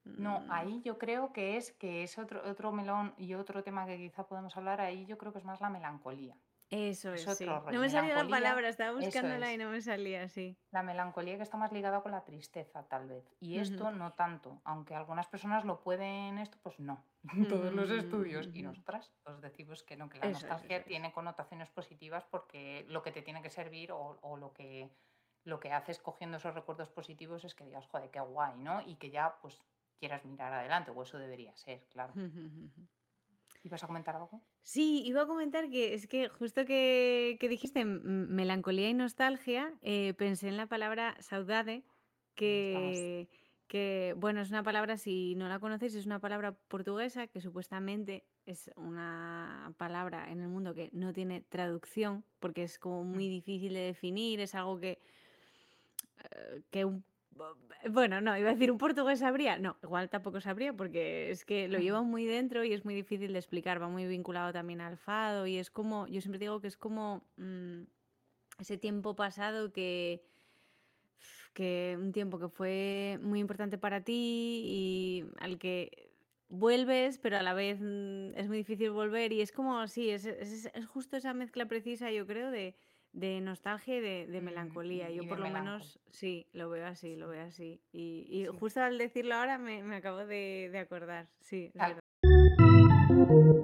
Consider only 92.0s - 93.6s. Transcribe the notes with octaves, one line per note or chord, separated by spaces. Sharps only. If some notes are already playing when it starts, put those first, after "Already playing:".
D2 F#4 A6
G#2 B2 E3 E4 B5 E6
G2 C#3 A5
C4 F4
D#3 A#4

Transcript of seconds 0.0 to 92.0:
No, Mm, ahí yo creo que es que es otro, otro melón y otro tema que quizá podemos hablar, ahí yo creo que es más la melancolía. Eso Es es, otro sí. No me salía la palabra, estaba buscándola y no me salía así. La melancolía que está más ligada con la tristeza, tal vez. Y esto no tanto, aunque algunas personas lo pueden, esto pues no. Todos los estudios y ujú. nosotras os decimos que no, que la eso nostalgia es. tiene connotaciones positivas porque lo que te tiene que servir o, o lo que lo que haces cogiendo esos recuerdos positivos es que digas, joder, qué guay, ¿no? Y que ya pues quieras mirar adelante, o eso debería ser, claro. ¿Ibas a comentar algo? Sí, iba a comentar que es que justo que, que dijiste melancolía y nostalgia, eh, pensé en la palabra saudade, Ahí estamos. que, que, bueno, es una palabra, si no la conocéis, es una palabra portuguesa que supuestamente es una palabra en el mundo que no tiene traducción, porque es como muy Mm, difícil de definir, es algo que que un bueno, no, iba a decir un portugués sabría, no, igual tampoco sabría porque es que lo lleva muy dentro y es muy difícil de explicar, va muy vinculado también al fado y es como, yo siempre digo que es como mm, ese tiempo pasado que, que un tiempo que fue muy importante para ti y al que vuelves, pero a la vez mm, es muy difícil volver y es como, sí, es, es, es justo esa mezcla precisa, yo creo, de, de nostalgia y de, de mm, melancolía. y, Yo por lo melancolía. menos sí, lo veo así, lo veo así. Y, y sí. justo al decirlo ahora me, me acabo de, de acordar, sí, Tal verdad.